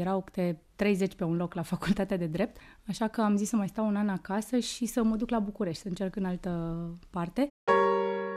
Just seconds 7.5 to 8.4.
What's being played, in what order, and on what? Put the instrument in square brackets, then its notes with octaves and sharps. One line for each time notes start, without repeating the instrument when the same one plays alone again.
[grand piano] G3 A#4 C#5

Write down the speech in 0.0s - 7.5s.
erau câte 30 pe un loc la facultatea de drept, așa că am zis să mai stau un an acasă și să mă duc la București, să încerc în altă parte.